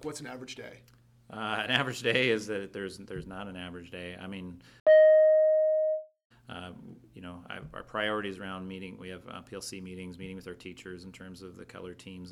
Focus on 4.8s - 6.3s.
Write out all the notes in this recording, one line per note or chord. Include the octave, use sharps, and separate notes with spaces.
D#5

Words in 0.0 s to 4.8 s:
What's an average day? Uh, an average day is that there's there's not an average day. I mean,